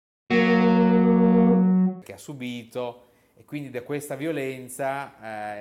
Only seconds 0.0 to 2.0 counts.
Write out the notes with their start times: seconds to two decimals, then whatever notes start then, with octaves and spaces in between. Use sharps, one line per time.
0.31 F#3 A#3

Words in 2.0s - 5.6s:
che ha subito e quindi da questa violenza